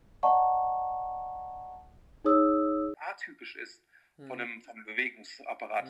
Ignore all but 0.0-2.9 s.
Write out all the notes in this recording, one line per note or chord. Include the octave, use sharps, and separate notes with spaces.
D5 D#5 F#5 A5 A#5 C#6
D#4 G#4 C#5 D#6 E6